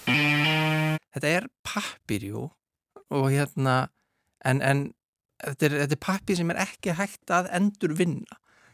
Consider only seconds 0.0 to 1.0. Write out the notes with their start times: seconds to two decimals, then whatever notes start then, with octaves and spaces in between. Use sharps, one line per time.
0.08 B2
0.14 D3
0.44 D#3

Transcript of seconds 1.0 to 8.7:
er pappír, jú, og hérna, en, en þetta er, er pappír sem er ekki hægt að endur vinna.